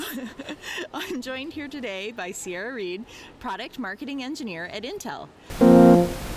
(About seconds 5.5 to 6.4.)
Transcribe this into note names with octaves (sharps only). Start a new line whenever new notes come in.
F3 A#3 C4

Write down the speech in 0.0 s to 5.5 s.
I'm joined here today by Sierra Reid, Product Marketing Engineer at Intel.